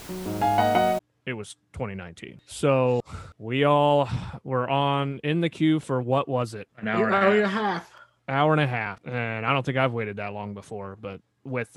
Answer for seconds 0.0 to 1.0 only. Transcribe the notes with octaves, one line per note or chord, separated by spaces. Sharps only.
F#3
G#2
G#2 F5 G#5
A#3 D#5 F#5
F#3 D#5 F#5